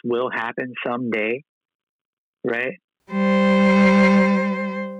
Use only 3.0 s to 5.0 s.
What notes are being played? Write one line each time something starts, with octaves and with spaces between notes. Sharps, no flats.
G3 C5